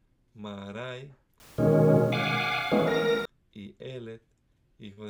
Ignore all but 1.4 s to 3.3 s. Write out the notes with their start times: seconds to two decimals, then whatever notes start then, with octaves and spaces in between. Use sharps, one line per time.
1.58 B2 D#3 G#3 C#4
2.12 F5 F#5 G#5 D6
2.72 E3 G#3 A3 B3 C#4
2.87 A#4 A#6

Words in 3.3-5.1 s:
y Elet, hijo